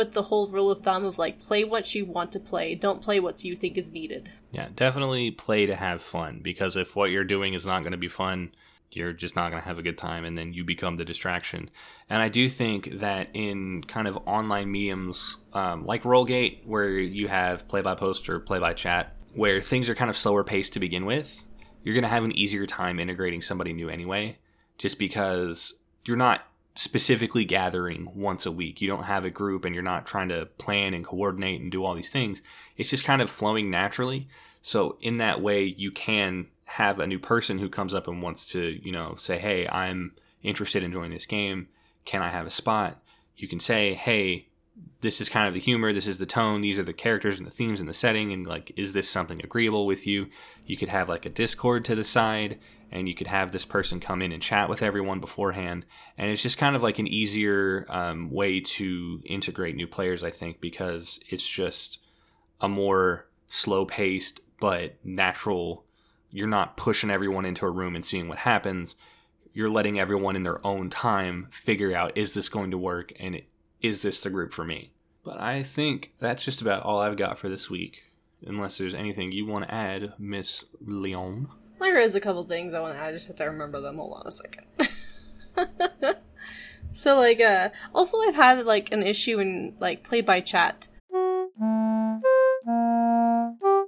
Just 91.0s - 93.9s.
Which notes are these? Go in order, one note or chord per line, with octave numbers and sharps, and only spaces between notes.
F#4
A3
C5
A#3
G4